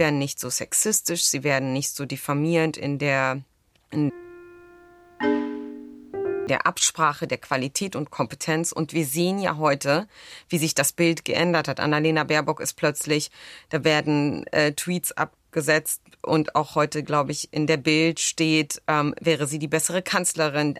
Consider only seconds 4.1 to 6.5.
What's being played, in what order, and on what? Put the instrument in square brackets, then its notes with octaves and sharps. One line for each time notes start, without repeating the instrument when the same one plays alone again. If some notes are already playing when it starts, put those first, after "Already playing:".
Already playing: [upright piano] F4
[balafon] B3 D4 G#4 D5
[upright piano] G4
F4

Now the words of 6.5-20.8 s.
der Absprache der Qualität und Kompetenz. Und wir sehen ja heute, wie sich das Bild geändert hat. Annalena Baerbock ist plötzlich, da werden äh, Tweets abgesetzt und auch heute, glaube ich, in der Bild steht, ähm, wäre sie die bessere Kanzlerin.